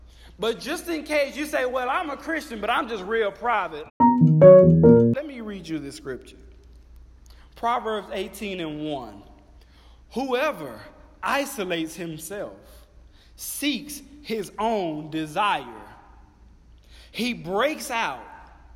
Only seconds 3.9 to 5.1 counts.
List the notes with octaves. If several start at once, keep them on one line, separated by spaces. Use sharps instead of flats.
B3 A#5
D#3
F#3 C#5
E2
A#2 A#4